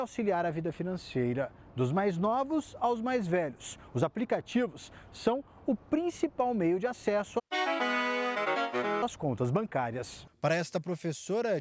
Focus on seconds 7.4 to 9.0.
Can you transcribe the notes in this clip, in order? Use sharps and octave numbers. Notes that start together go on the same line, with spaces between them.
D#4 F#4
C#4 E4
G#3 B3
E3 G#3
D#3 F#3
A#3 C#4
B2
E3 G#3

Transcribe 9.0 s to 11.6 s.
às contas bancárias. Para esta professora